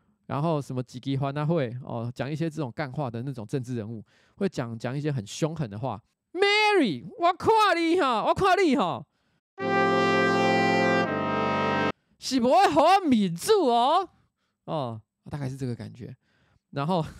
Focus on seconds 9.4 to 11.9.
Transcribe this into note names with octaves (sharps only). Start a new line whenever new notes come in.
A2 F3 C4 G4
G2 D3 A3 C4 D#4